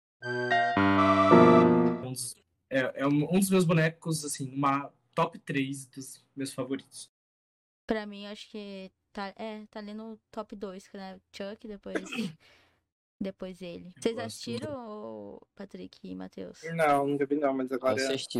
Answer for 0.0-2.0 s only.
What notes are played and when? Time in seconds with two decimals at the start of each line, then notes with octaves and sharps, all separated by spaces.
0.23 B2 G6
0.51 F5 A#6
0.77 G2 F6
0.97 E5 D6 E6
1.31 B2 F3 A#3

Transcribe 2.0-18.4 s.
um dos, é, é um um dos meus bonecos, assim, uma top 3 dos meus favoritos. Pra mim, acho que tá, é, tá ali no top 2, né? Chuck, depois, depois ele. Vocês assistiram, Patrick e Matheus? Não, nunca vi não, mas agora Assisti.